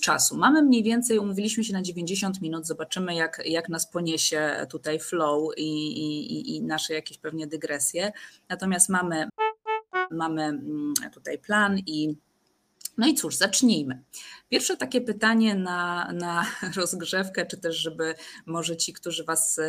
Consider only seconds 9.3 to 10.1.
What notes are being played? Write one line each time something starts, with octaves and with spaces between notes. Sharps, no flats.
A4
A4
F#4